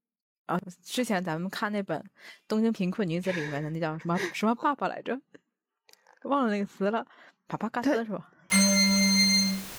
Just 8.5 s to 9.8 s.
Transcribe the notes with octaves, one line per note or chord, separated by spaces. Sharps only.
G3 C7